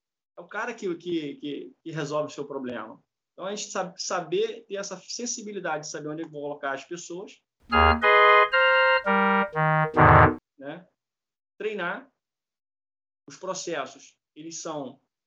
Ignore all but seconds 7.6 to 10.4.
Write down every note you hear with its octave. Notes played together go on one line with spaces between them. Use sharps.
D#2 G#4 F6
G#4 B4 D#5 C6
C5 A#5 F6
G3 A#4
D#3
E2 G#2 B2 D3 D#3